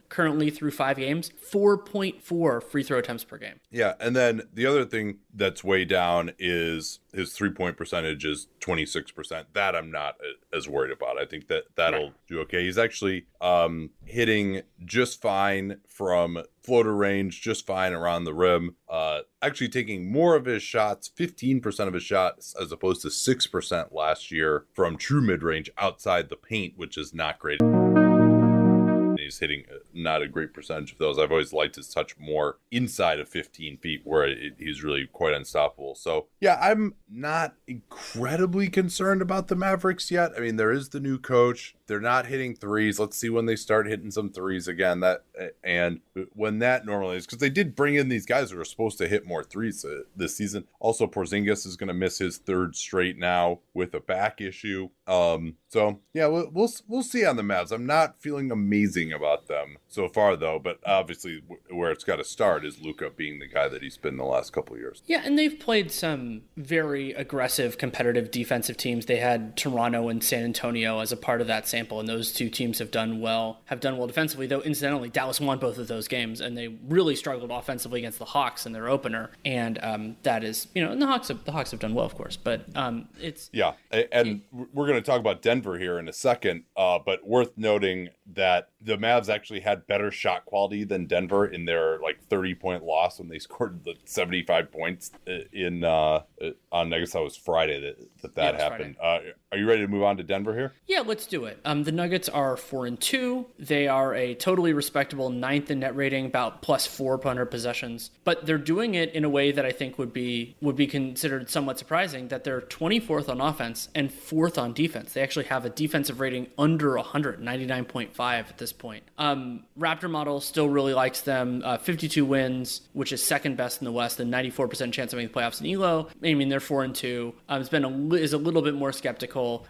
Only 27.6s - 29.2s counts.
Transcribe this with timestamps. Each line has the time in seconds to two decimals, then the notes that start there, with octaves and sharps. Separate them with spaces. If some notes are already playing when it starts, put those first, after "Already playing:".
Already playing: A#2 A#3 D#4
27.73 F#3
27.96 D#4
28.19 A#2
28.42 A#3
28.65 F#3
28.88 D#4